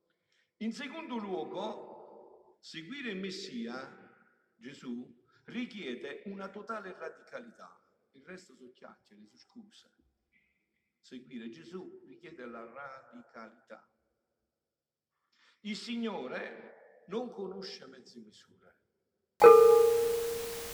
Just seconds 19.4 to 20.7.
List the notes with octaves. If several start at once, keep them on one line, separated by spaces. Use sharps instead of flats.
A4 A#4 G#5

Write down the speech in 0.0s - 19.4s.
In secondo luogo, seguire il Messia, Gesù, richiede una totale radicalità. Il resto sono chiacchiere, sono scuse. Seguire Gesù richiede la radicalità. Il Signore non conosce mezze misure